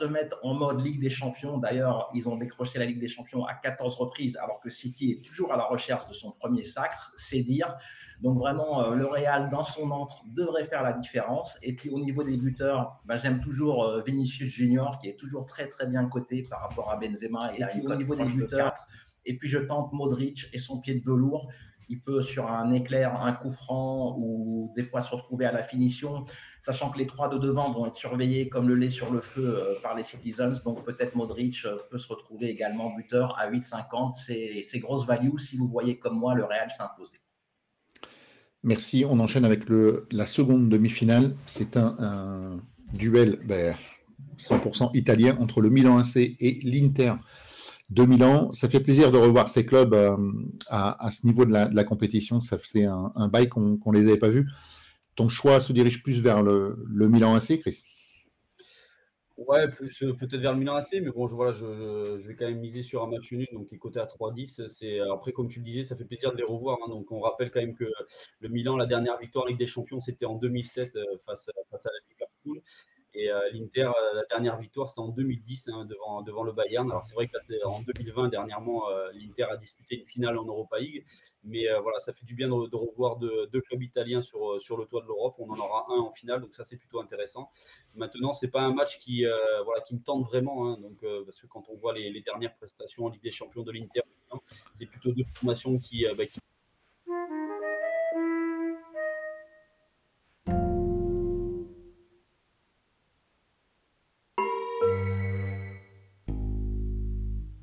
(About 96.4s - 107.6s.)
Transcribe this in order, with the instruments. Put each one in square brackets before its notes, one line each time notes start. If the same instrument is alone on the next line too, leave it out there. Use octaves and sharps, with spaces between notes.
[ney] F4
D#4
G#4
D#5
E5
E4
D#5
[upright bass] D1 G3 [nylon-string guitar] F2 C5 F5 [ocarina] F4
[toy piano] G4 B5 [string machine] A#4
[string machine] G2 B6 C#7 [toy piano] A#4
[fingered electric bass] G#1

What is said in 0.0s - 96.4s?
mettre en mode Ligue des Champions. D'ailleurs, ils ont décroché la Ligue des Champions à 14 reprises, alors que City est toujours à la recherche de son premier sacre, c'est dire. Donc vraiment, euh, le Real dans son entre devrait faire la différence. Et puis au niveau des buteurs, bah, j'aime toujours euh, Vinicius Junior, qui est toujours très très bien coté par rapport à Benzema. Et, puis, au niveau des buteurs, et puis je tente Modric et son pied de velours il peut sur un éclair, un coup franc ou des fois se retrouver à la finition, sachant que les trois de devant vont être surveillés comme le lait sur le feu euh, par les Citizens. Donc peut-être Modric euh, peut se retrouver également buteur à 8,50. C'est grosse value si vous voyez comme moi le Real s'imposer. Merci. On enchaîne avec la seconde demi-finale. C'est un, duel 100% ben, italien entre le Milan AC et l'Inter 2000 ans. Ça fait plaisir de revoir ces clubs euh, à, ce niveau de la, compétition. Ça un, un bail qu'on ne les avait pas vus. Ton choix se dirige plus vers le, Milan AC, Chris? Ouais, euh, peut-être vers le Milan AC, mais bon, je, vais quand même miser sur un match nul, donc qui est coté à 3-10. C'est après, comme tu le disais, ça fait plaisir de les revoir. Hein. donc, on rappelle quand même que le Milan, la dernière victoire en Ligue des Champions, c'était en 2007 euh, face, face à la Liverpool. Et euh, l'Inter, euh, la dernière victoire, c'est en 2010 hein, devant, devant le Bayern. Alors c'est vrai que là, c'est en 2020, dernièrement, euh, l'Inter a disputé une finale en Europa League. Mais voilà, ça fait du bien de, revoir deux, clubs italiens sur, sur le toit de l'Europe. On en aura un en finale, donc ça c'est plutôt intéressant. Maintenant, c'est pas un match qui, voilà, qui me tente vraiment, hein, donc, parce que quand on voit les, dernières prestations en Ligue des Champions de l'Inter, c'est plutôt deux formations qui, bah, qui